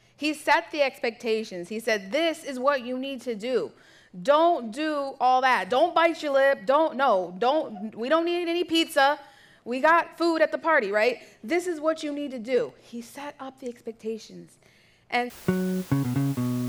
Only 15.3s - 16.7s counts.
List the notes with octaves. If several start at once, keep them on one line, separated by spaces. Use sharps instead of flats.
F#3
C#3
B2
C#3
B2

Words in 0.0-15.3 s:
He set the expectations. He said, This is what you need to do. Don't do all that. Don't bite your lip. Don't, no, don't, we don't need any pizza. We got food at the party, right? This is what you need to do. He set up the expectations. And